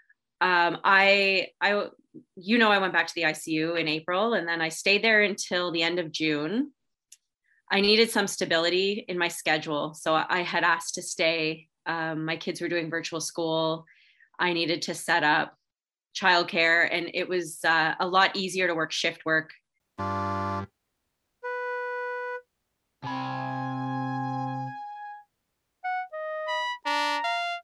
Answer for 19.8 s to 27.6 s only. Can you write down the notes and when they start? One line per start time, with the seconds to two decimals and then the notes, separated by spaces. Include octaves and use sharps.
19.99 G2 D4 F4
21.44 B4
23.04 C3 C4 G#5 B5
25.84 F#5
26.13 D#5
26.48 B5
26.86 D4 A#5
27.24 F5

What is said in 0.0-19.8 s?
um, I I you know I went back to the ICU in April, and then I stayed there until the end of June. I needed some stability in my schedule, so I had asked to stay um, my kids were doing virtual school. I needed to set up childcare, and it was uh, a lot easier to work shift work